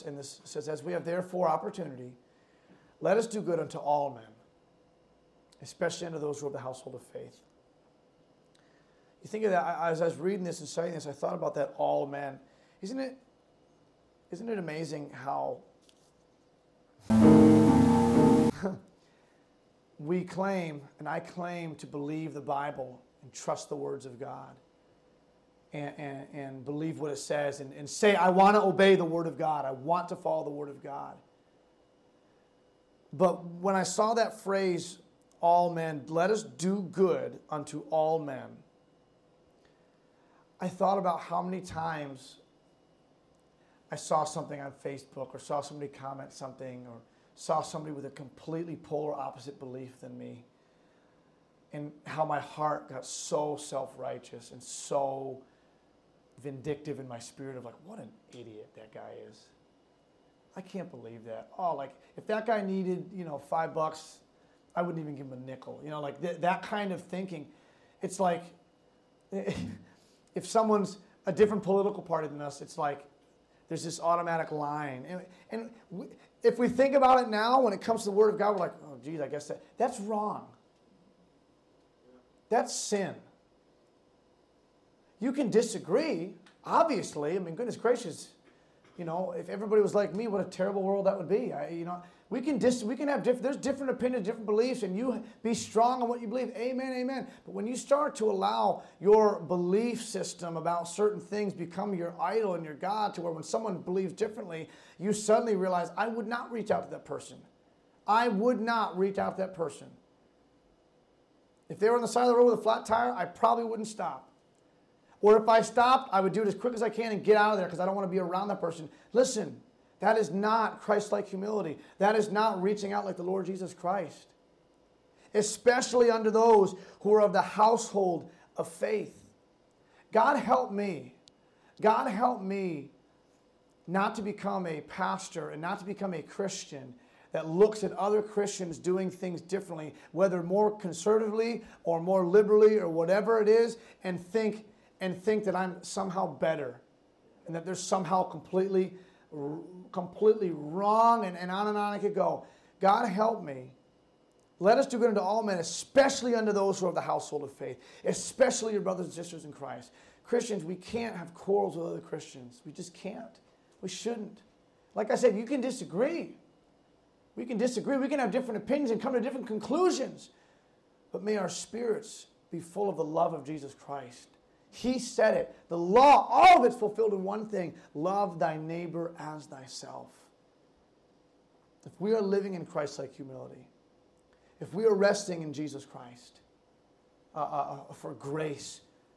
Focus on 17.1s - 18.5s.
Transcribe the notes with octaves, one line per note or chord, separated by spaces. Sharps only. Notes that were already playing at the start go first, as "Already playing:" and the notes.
Already playing: F2 A2
C3 D#3 A3 D#4
F2 A#2
C3 D#3 A3 D#4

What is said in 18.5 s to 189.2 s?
we claim, and I claim to believe the Bible and trust the words of God and, and, and believe what it says and, and say, I want to obey the Word of God. I want to follow the Word of God. But when I saw that phrase, all men, let us do good unto all men, I thought about how many times I saw something on Facebook or saw somebody comment something or saw somebody with a completely polar opposite belief than me and how my heart got so self-righteous and so vindictive in my spirit of like, what an idiot that guy is. I can't believe that. Oh, like if that guy needed, you know, five bucks, I wouldn't even give him a nickel. You know, like th- that kind of thinking. It's like if someone's a different political party than us, it's like there's this automatic line. And, and we, if we think about it now, when it comes to the Word of God, we're like, oh, geez, I guess that, that's wrong. That's sin. You can disagree, obviously. I mean, goodness gracious, you know, if everybody was like me, what a terrible world that would be. I, you know, we can dis- we can have different. There's different opinions, different beliefs, and you be strong on what you believe. Amen, amen. But when you start to allow your belief system about certain things become your idol and your god, to where when someone believes differently, you suddenly realize, I would not reach out to that person. I would not reach out to that person. If they were on the side of the road with a flat tire, I probably wouldn't stop. Or if I stopped, I would do it as quick as I can and get out of there because I don't want to be around that person. Listen, that is not Christ like humility. That is not reaching out like the Lord Jesus Christ. Especially under those who are of the household of faith. God help me. God help me not to become a pastor and not to become a Christian that looks at other Christians doing things differently, whether more conservatively or more liberally or whatever it is, and think and think that I'm somehow better and that they're somehow completely completely wrong and, and on and on I could go. God help me. Let us do good unto all men, especially unto those who are of the household of faith, especially your brothers and sisters in Christ. Christians, we can't have quarrels with other Christians. We just can't. We shouldn't. Like I said, you can disagree. We can disagree. We can have different opinions and come to different conclusions. But may our spirits be full of the love of Jesus Christ. He said it. The law, all of it's fulfilled in one thing love thy neighbor as thyself. If we are living in Christ like humility, if we are resting in Jesus Christ uh, uh, uh, for grace